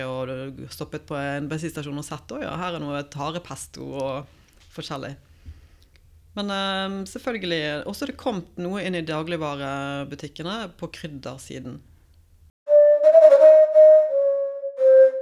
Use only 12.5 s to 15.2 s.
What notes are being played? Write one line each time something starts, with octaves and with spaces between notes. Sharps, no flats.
D5
D#5
E5
D#5
C#5
D#5
D#5
C#5
C5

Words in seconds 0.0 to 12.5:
og du stoppet på en bensinstasjon og sett at ja, her er noe tarepesto og forskjellig. Men um, selvfølgelig også det kommet noe inn i dagligvarebutikkene på kryddersiden.